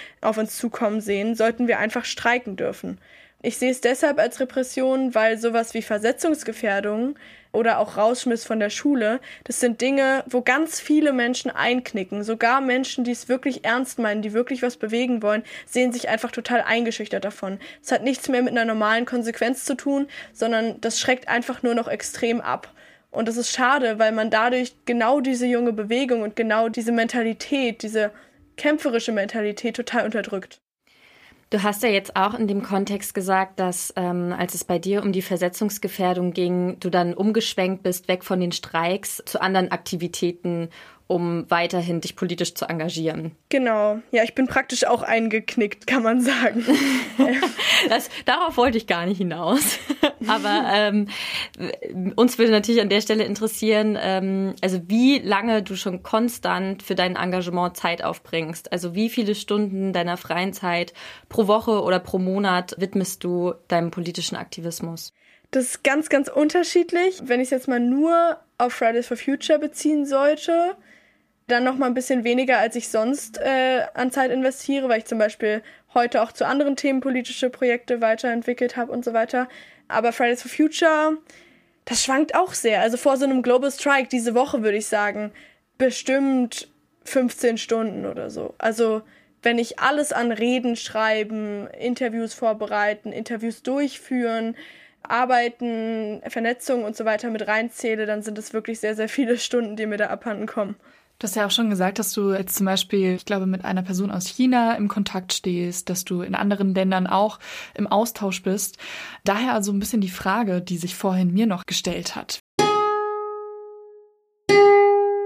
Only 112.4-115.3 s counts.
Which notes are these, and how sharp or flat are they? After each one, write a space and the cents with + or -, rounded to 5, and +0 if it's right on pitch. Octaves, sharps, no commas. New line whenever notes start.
G#4 +15
G#4 -40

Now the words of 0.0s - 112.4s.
auf uns zukommen sehen, sollten wir einfach streiken dürfen. Ich sehe es deshalb als Repression, weil sowas wie Versetzungsgefährdung oder auch Rausschmiss von der Schule, das sind Dinge, wo ganz viele Menschen einknicken. Sogar Menschen, die es wirklich ernst meinen, die wirklich was bewegen wollen, sehen sich einfach total eingeschüchtert davon. Es hat nichts mehr mit einer normalen Konsequenz zu tun, sondern das schreckt einfach nur noch extrem ab. Und das ist schade, weil man dadurch genau diese junge Bewegung und genau diese Mentalität, diese kämpferische Mentalität total unterdrückt. Du hast ja jetzt auch in dem Kontext gesagt, dass ähm, als es bei dir um die Versetzungsgefährdung ging, du dann umgeschwenkt bist, weg von den Streiks zu anderen Aktivitäten um weiterhin dich politisch zu engagieren. Genau. Ja, ich bin praktisch auch eingeknickt, kann man sagen. das, darauf wollte ich gar nicht hinaus. Aber ähm, uns würde natürlich an der Stelle interessieren, ähm, also wie lange du schon konstant für dein Engagement Zeit aufbringst. Also wie viele Stunden deiner freien Zeit pro Woche oder pro Monat widmest du deinem politischen Aktivismus? Das ist ganz, ganz unterschiedlich. Wenn ich es jetzt mal nur auf Fridays for Future beziehen sollte, dann noch mal ein bisschen weniger, als ich sonst äh, an Zeit investiere, weil ich zum Beispiel heute auch zu anderen Themen politische Projekte weiterentwickelt habe und so weiter. Aber Fridays for Future, das schwankt auch sehr. Also vor so einem Global Strike diese Woche würde ich sagen, bestimmt 15 Stunden oder so. Also wenn ich alles an Reden schreiben, Interviews vorbereiten, Interviews durchführen, Arbeiten, Vernetzung und so weiter mit reinzähle, dann sind es wirklich sehr, sehr viele Stunden, die mir da abhanden kommen. Du hast ja auch schon gesagt, dass du jetzt zum Beispiel, ich glaube, mit einer Person aus China im Kontakt stehst, dass du in anderen Ländern auch im Austausch bist. Daher also ein bisschen die Frage, die sich vorhin mir noch gestellt hat.